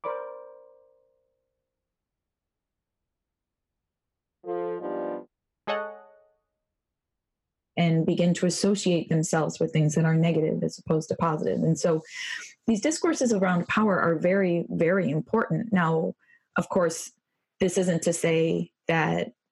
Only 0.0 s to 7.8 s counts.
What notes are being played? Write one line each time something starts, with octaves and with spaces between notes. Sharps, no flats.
A#4 C5 D5 B5 D6
F3 A4
G#2 F3 G3 B3 D4 G4
G#3 G#4 A4 C#5 D#5 F#5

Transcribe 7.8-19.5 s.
And begin to associate themselves with things that are negative as opposed to positive. And so these discourses around power are very, very important. Now, of course, this isn't to say that